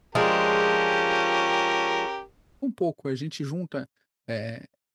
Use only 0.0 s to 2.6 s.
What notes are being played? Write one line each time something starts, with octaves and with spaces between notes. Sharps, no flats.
F3 G#3 C#4 D4 G4 A#4